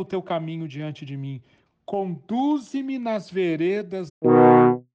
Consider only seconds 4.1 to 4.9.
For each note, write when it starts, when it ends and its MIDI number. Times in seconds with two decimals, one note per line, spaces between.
4.24 4.67 47
4.24 4.67 51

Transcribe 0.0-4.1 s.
o teu caminho diante de mim. Conduze-me nas veredas